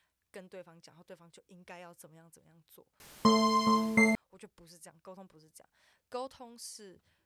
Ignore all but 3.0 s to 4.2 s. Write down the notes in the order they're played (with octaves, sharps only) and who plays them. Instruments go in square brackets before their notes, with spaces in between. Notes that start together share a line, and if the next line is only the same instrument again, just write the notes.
[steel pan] A3 [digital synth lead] C6
[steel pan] A3
[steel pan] A3 [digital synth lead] C7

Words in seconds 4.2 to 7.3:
我觉得不是这样，沟通不是这样，沟通是，